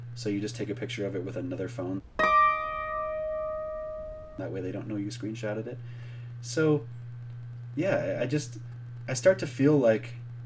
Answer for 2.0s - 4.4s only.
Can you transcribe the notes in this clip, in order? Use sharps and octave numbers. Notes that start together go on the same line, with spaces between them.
D#5 D6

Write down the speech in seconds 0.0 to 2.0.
So you just take a picture of it with another phone.